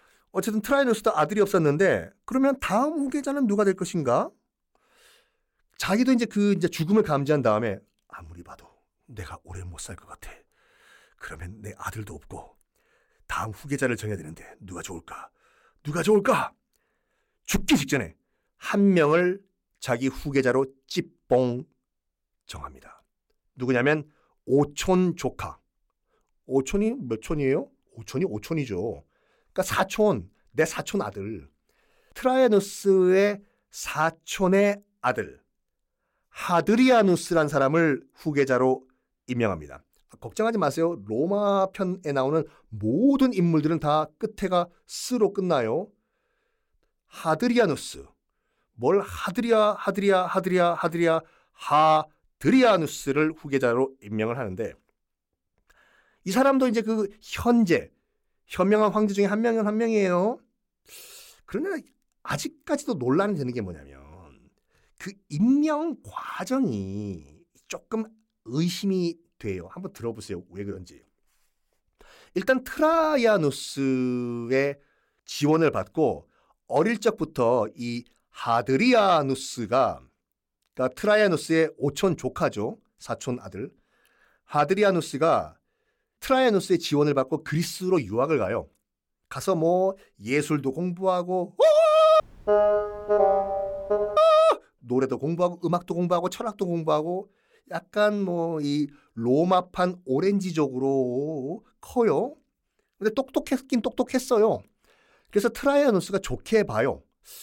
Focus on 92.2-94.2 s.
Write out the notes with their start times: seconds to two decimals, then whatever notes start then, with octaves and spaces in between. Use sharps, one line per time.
92.48 G#3
93.09 G#3
93.19 G3
93.90 G#3